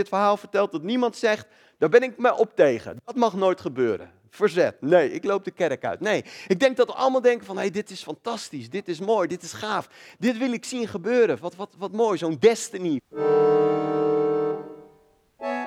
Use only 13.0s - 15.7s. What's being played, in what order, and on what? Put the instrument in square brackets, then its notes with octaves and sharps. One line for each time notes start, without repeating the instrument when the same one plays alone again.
[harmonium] D3 D#3 G3 D#4 A4
B3 C#5 E5 G#5 A5